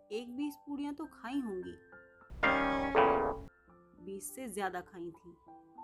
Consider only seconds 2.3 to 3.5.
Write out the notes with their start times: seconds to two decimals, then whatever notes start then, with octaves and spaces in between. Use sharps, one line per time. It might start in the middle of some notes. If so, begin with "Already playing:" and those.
2.43 D#3 G3 C#4 F5
2.95 E2 A#2 C#3 A4 G5 B5